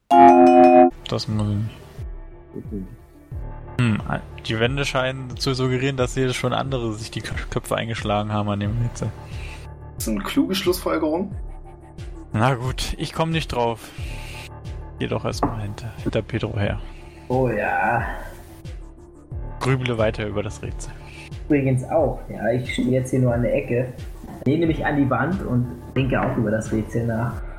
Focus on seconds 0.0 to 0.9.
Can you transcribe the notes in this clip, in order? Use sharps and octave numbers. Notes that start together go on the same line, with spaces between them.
C4 F4 F5 G#5
D#5 F#5
D#5 F#5
D#5 F#5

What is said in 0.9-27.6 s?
Das muss ich nicht. Hm, die Wände scheinen zu suggerieren, dass hier schon andere sich die Köpfe eingeschlagen haben an dem Rätsel. Das ist eine kluge Schlussfolgerung. Na gut, ich komme nicht drauf. Geh doch erstmal hinter, hinter Pedro her. Oh ja. Grüble weiter über das Rätsel. Übrigens auch. Ja, ich stehe jetzt hier nur an der Ecke. Lehne mich an die Wand und denke auch über das Rätsel nach.